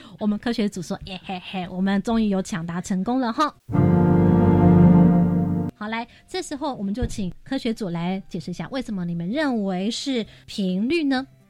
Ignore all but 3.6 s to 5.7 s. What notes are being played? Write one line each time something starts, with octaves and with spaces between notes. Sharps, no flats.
G1 F2 D3 F3 A#3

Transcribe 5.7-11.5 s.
好，来，这时候我们就请科学组来解释一下，为什么你们认为是频率呢？